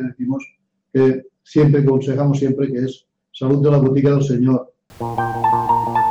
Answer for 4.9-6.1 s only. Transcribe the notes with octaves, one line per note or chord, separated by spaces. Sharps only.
A#2
A#2 G5
A#2
A5
A#2
A#2 A#5
A#2
A5